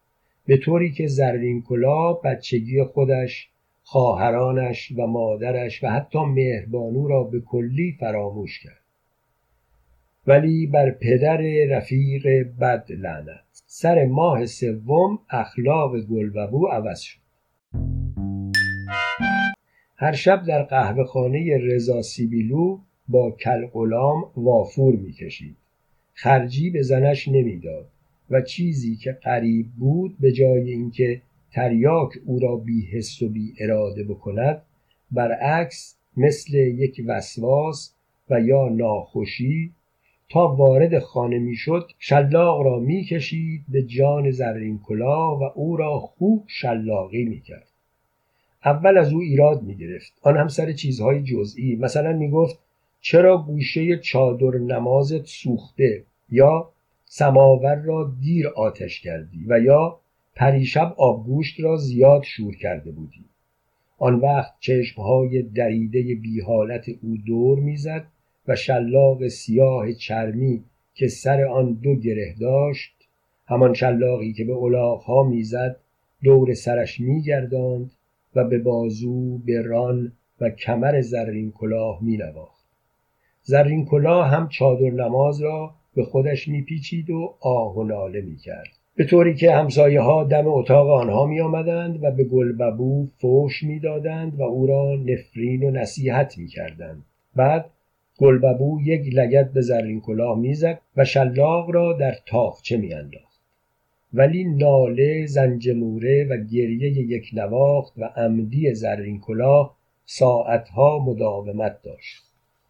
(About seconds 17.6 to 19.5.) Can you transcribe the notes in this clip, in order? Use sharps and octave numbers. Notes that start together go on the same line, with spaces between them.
F1 C3
G2
A6
B4 D#5 F5
G3 A3 A#3 G5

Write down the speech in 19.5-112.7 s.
هر شب در قهوه خانه رضا سیبیلو با کل غلام وافور می‌کشید. خرجی به زنش نمی‌داد و چیزی که قریب بود به جای اینکه تریاک او را بی حس و بی اراده بکند برعکس مثل یک وسواس و یا ناخوشی وارد خانه می‌شد شلاق را می‌کشید به جان زرین کلاه و او را خوب شلاقی می‌کرد. اول از او ایراد می‌گرفت. آن هم سر چیزهای جزئی. مثلا می‌گفت چرا گوشه چادر نمازت سوخته؟ یا سماور را دیر آتش کردی؟ و یا پریشب آبگوشت را زیاد شور کرده بودی؟ آن وقت چشمهای دریده بی حالت او دور می‌زد و شلاق سیاه چرمی که سر آن دو گره داشت همان شلاقی که به الاغها می‌زد دور سرش میگرداند و به بازو به ران و کمر زرین کلاه مینواخت زرین کلاه هم چادر نماز را به خودش میپیچید و آه و ناله می‌کرد به طوری که همسایه ها دم اتاق آنها می آمدند و به گلببو فوش می‌دادند و او را نفرین و نصیحت می کردند. بعد گلببو یک لگت به زرین کلاه می‌زد و شلاق را در تاخچه میانداخت. ولی ناله زنجموره و گریه یک نواخت و عمدی زرین کلاه ساعتها مداومت داشت.